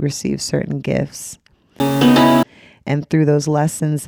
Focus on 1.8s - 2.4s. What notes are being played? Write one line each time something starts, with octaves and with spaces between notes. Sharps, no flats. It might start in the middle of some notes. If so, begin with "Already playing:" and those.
Already playing: C#3 A#3 C#4
B3 D#4
C#4 E4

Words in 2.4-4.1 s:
And through those lessons